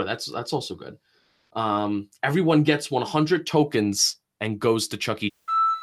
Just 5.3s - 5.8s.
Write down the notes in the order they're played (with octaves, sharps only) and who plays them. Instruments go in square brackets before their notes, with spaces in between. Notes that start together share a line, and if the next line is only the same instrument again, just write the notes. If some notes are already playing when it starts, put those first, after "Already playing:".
[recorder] E6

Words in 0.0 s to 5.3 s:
That's that's also good. Um, everyone gets 100 tokens and goes to Chuck E.